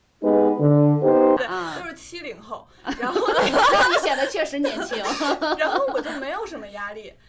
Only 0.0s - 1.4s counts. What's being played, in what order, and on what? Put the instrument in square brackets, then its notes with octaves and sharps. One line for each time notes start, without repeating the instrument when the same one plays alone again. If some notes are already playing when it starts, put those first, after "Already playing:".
[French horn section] G#3 B3 D#4 G4 B4
D3
B3 D#4 G4 C5